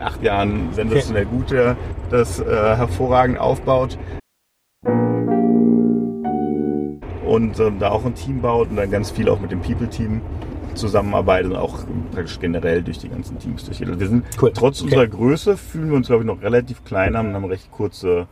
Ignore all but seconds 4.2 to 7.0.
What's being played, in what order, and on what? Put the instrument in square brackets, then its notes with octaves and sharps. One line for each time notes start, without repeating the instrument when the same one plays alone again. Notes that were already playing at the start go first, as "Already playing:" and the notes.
[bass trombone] A#1 [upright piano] A#2 B3
[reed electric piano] A#3 G4 [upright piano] F5
[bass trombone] D2 [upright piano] F#5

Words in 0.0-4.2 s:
acht Jahren sensationell gut, der das äh, hervorragend aufbaut